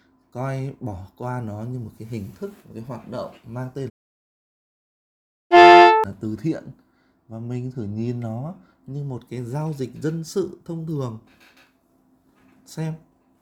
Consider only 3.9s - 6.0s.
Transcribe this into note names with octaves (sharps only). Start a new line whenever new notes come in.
F4 A4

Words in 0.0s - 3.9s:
coi bỏ qua nó như một cái hình thức, một cái hoạt động mang tên